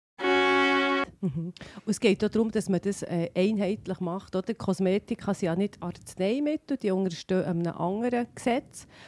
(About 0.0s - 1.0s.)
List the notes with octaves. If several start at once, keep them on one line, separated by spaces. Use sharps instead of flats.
C#4 F#4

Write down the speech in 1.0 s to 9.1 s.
Mhm. Und es geht auch darum, dass man das äh, einheitlich macht. Oder? Kosmetika sind ja nicht Arzneimittel, die unterstehen einem anderen Gesetz.